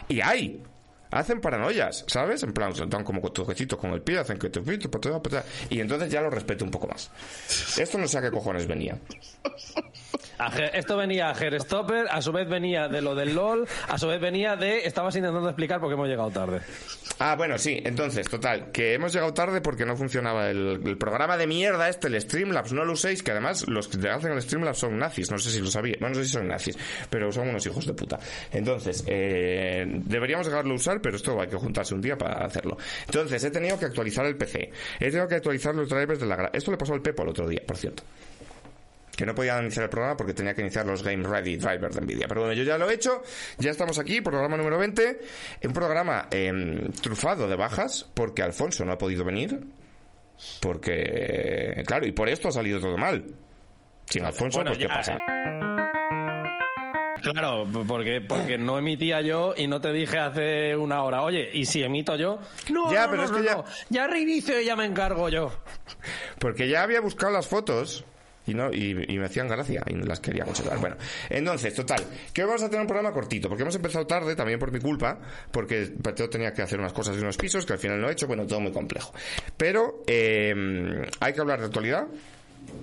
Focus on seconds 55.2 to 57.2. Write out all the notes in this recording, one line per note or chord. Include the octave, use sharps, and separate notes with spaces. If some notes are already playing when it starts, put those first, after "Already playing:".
Already playing: F4
C4
D#3
G#3
D#4
D#4
D#3
F4
F4
C5
C4
D#4